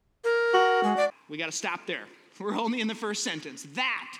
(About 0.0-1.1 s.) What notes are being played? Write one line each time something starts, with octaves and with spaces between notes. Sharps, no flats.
A#4
F#4
G#3
D5